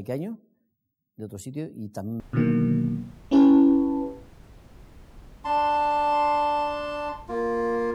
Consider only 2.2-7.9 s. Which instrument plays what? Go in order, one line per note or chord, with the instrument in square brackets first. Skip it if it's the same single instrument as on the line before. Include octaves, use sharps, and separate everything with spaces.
[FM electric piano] B2 D3 D#3 F#3 A#3
C#4 E4 G4 B4 C#5 A5
[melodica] D4 A5 C6
A#3 F4